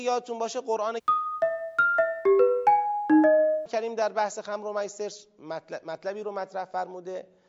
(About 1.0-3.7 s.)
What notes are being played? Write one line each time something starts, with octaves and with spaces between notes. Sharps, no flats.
D#6
E5
F6
E5
G4
B4
G#5
D#4
D#5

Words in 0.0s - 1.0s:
یادتون باشه قرآن